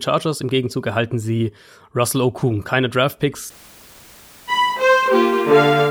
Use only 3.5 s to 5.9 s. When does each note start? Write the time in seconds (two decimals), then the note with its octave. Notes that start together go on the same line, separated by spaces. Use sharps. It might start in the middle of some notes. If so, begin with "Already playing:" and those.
4.49 B5
4.79 C5
5.10 A#3 F4 G4
5.49 D3 F5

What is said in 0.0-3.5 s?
Chargers. Im Gegenzug erhalten sie Russell Okung. Keine Draftpicks